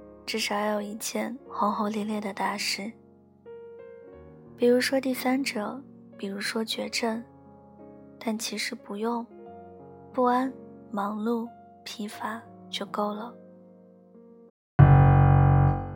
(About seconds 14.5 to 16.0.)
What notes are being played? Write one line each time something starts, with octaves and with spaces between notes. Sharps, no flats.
F#1